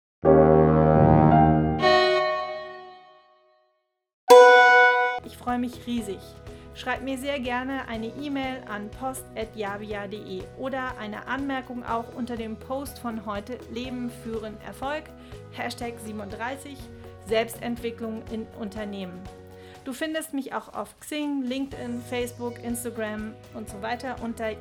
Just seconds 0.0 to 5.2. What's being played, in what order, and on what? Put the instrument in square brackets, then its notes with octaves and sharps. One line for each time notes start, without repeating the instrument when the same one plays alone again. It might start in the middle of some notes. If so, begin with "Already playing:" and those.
[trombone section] D#2 [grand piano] C#4 G4
[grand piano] D1
F5 G5
[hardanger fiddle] F#4 D#5
[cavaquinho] B4 [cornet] F#5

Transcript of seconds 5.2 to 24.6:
Ich freue mich riesig. Schreib mir sehr gerne eine E-Mail an post.javia.de oder eine Anmerkung auch unter dem Post von heute Leben führen Erfolg, Hashtag 37, Selbstentwicklung in Unternehmen. Du findest mich auch auf Xing, LinkedIn, Facebook, Instagram und so weiter unter